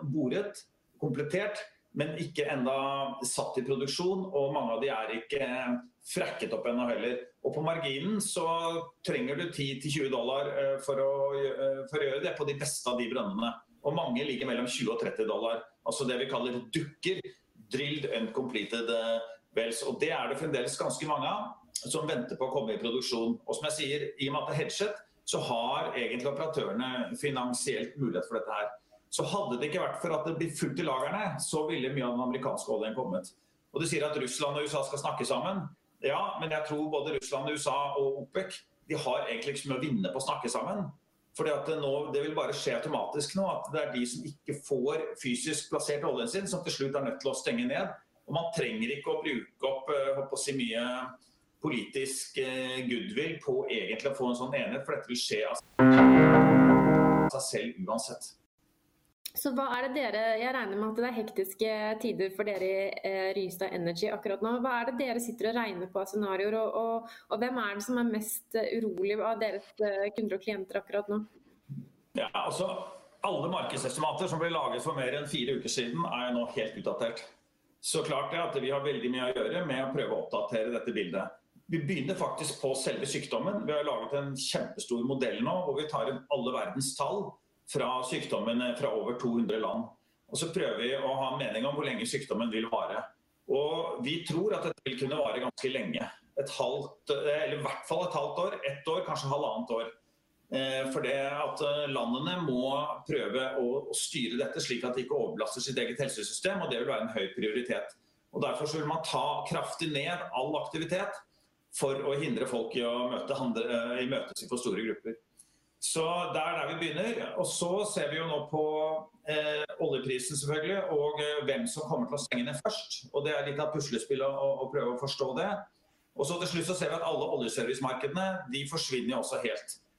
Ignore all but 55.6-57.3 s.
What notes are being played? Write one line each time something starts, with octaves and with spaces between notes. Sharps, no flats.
C3
C2
D#3
C2
C3
C2
D#3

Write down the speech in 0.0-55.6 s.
boret, komplettert men ikke enda satt i produksjon. Og mange av de er ikke frekket opp ennå heller. Og på marginen så trenger du 10-20 dollar eh, for å, eh, for å, gjøre det på de beste av de brønnene. Og mange ligger mellom 20 og 30 dollar. Altså det vi kaller dukker. Drilled uncompleted eh, wells. Og det er det fremdeles ganske mange av som venter på å komme i produksjon. Og som jeg sier, i og med at det er hedget, så har egentlig operatørene finansielt mulighet for dette her. Så hadde det ikke vært for at det blir fullt i lagrene, så ville mye av den amerikanske oljen kommet. Og Du sier at Russland og USA skal snakke sammen. Ja, men jeg tror både Russland, USA og OPEC de har egentlig ikke så mye å vinne på å snakke sammen. Fordi at det, nå, det vil bare skje automatisk nå at det er de som ikke får fysisk plassert oljen sin, som til slutt er nødt til å stenge ned. Og Man trenger ikke å bruke opp eh, å si, mye politisk eh, goodwill på egentlig å få en sånn enighet, for dette vil skje av